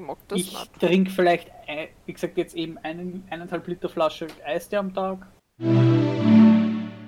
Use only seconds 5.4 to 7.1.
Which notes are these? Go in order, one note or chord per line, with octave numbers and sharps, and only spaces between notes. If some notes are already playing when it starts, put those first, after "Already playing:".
B2 G3 E4
D4
A2 F#3 A3